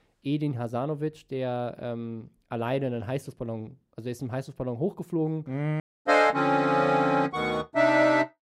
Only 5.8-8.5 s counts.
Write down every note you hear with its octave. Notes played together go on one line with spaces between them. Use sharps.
D4 A4 C5 D#5 F5 G#5
D3 F3 C4 C#4
D2 B2 D#3 F#5 C#6
C3 D4 D#4 E5